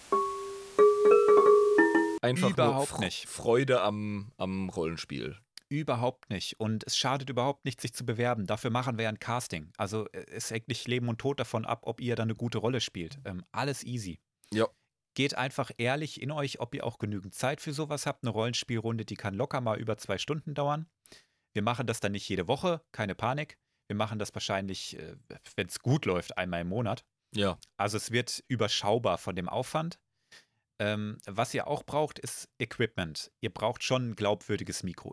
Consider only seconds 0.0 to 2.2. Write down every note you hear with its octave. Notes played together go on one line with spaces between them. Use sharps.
G4
G#4
G#4
A#4
G#4
G4
G#4
E4
E4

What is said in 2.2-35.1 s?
Einfach überhaupt nur nicht. Freude am, am Rollenspiel. Überhaupt nicht. Und es schadet überhaupt nicht, sich zu bewerben. Dafür machen wir ein Casting. Also äh, es hängt nicht Leben und Tod davon ab, ob ihr da eine gute Rolle spielt. Ähm, alles easy. Ja. Geht einfach ehrlich in euch, ob ihr auch genügend Zeit für sowas habt. Eine Rollenspielrunde, die kann locker mal über zwei Stunden dauern. Wir machen das dann nicht jede Woche, keine Panik. Wir machen das wahrscheinlich, äh, wenn es gut läuft, einmal im Monat. Ja. Also es wird überschaubar von dem Aufwand. Ähm, was ihr auch braucht, ist Equipment. Ihr braucht schon ein glaubwürdiges Mikro.